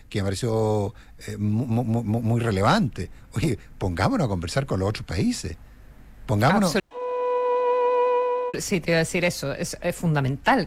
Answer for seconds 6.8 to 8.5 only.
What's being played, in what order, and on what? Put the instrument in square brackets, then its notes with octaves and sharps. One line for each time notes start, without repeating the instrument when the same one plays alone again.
[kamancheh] B4